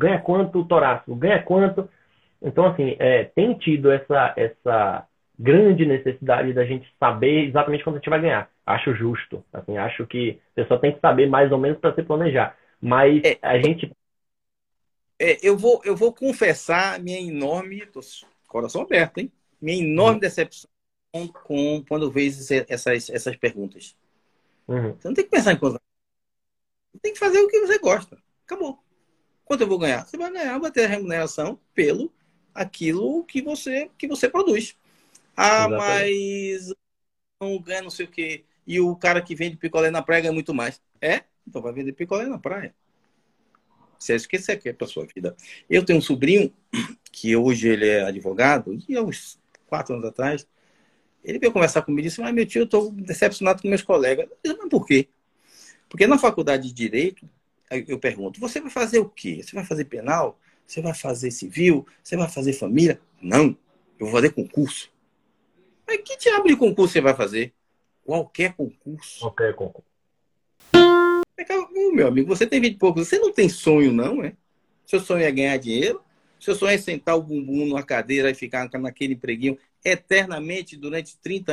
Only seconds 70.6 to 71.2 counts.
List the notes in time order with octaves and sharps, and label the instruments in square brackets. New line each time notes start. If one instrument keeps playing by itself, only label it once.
[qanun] F4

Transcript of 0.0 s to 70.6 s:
ganha quanto torácico, ganha quanto... Então, assim, é, tem tido essa, essa grande necessidade da gente saber exatamente quanto a gente vai ganhar. Acho justo. Assim, acho que a pessoa tem que saber mais ou menos para se planejar. Mas é, a gente. É, eu, vou, eu vou confessar minha enorme. Tô, coração aberto, hein? Minha enorme uhum. decepção com, com, quando eu vejo essas, essas perguntas. Uhum. Você não tem que pensar em coisa. Tem que fazer o que você gosta. Acabou. Quanto eu vou ganhar? Você vai ganhar, vai ter a remuneração pelo aquilo que você, que você produz. Ah, Exatamente. mas não ganha não sei o quê. E o cara que vende picolé na praia ganha muito mais. É? Então vai vender picolé na praia. Se é isso que você quer para sua vida. Eu tenho um sobrinho que hoje ele é advogado e há uns quatro anos atrás ele veio conversar comigo e disse: Mas meu tio, eu estou decepcionado com meus colegas. Eu disse, Mas por quê? Porque na faculdade de Direito, eu pergunto: Você vai fazer o quê? Você vai fazer penal? Você vai fazer civil? Você vai fazer família? Não, eu vou fazer concurso. Mas que diabo de concurso você vai fazer? Qualquer concurso. Qualquer concurso.